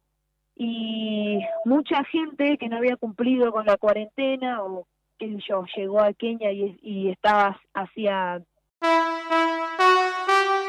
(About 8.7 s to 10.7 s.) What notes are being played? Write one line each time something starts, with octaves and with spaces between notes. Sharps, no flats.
E4
E4
F#4
G4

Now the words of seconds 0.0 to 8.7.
y mucha gente que no había cumplido con la cuarentena o que yo llegó a Kenia y, y estaba hacía